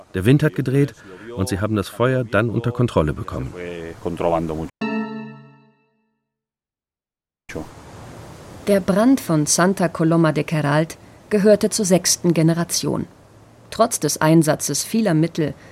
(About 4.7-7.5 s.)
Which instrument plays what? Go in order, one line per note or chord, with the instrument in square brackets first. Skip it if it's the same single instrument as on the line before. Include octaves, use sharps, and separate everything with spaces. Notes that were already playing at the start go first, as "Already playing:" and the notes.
[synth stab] C#3 A3 A5 A#5 E6